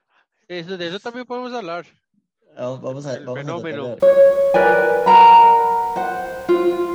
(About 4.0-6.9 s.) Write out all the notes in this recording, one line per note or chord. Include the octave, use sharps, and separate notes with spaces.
C#5
A#4 B4 D5 G#5
A#4 F#5 A#5 B5
C5 F#5
F4